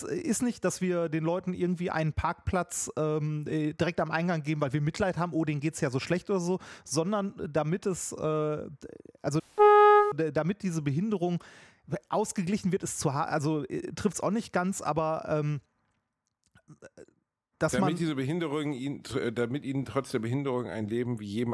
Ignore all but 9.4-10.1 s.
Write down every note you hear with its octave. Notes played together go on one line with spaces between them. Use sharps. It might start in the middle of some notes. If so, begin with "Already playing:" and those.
G#4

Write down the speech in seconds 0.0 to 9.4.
ist nicht, dass wir den Leuten irgendwie einen Parkplatz ähm, äh, direkt am Eingang geben, weil wir Mitleid haben, oh, denen geht's ja so schlecht oder so, sondern damit es, äh, also